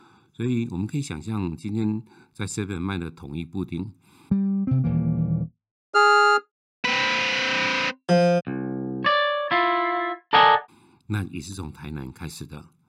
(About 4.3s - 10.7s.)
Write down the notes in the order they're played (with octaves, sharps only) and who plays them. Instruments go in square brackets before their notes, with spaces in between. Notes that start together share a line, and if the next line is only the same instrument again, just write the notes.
[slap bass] G3
C3 C4
D#1 E3 A#3
[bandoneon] G#4 F6
[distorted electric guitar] C4 B4
[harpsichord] F3
[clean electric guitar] C2
C#5 D5
E4 F4
A4 A#4 D5 D#5 F#5 G#5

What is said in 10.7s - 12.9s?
那也是从台南开始的。